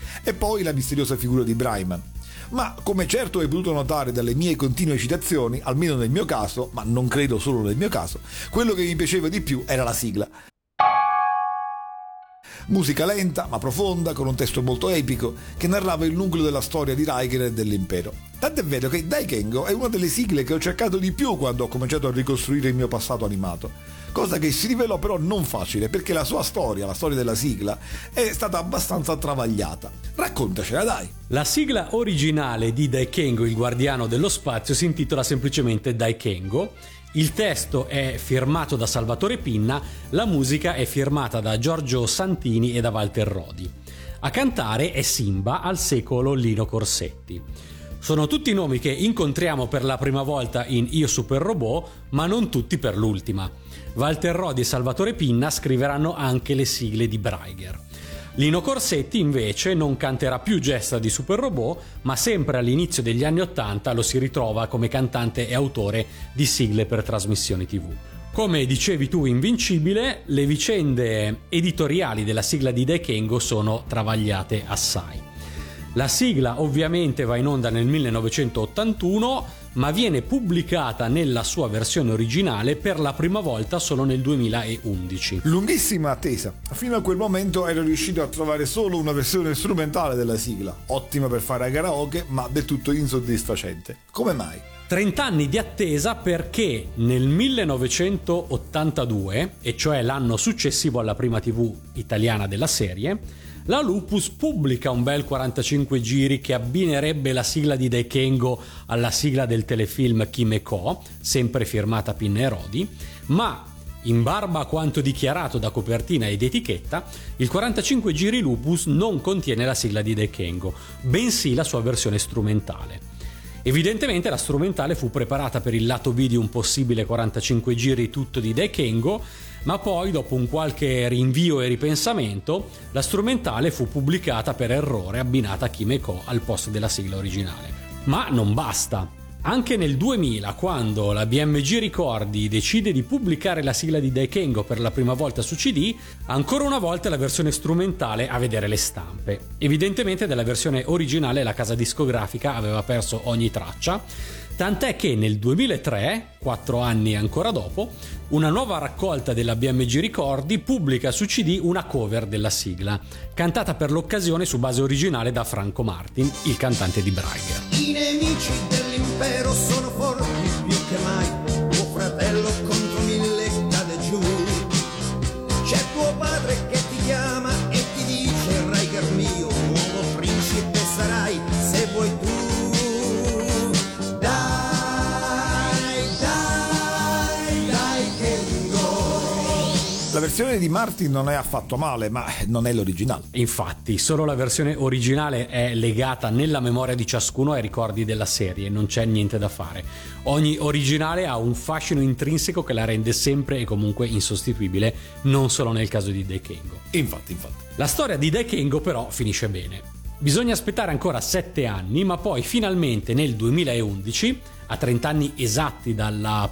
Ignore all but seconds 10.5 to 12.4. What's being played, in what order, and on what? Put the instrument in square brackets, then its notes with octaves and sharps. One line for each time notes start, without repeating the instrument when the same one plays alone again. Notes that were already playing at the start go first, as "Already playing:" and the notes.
[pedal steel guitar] F#5 G#5 C#6 D6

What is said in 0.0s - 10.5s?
E poi la misteriosa figura di Brayman, ma come certo hai potuto notare dalle mie continue citazioni, almeno nel mio caso, ma non credo solo nel mio caso, quello che mi piaceva di più era la sigla.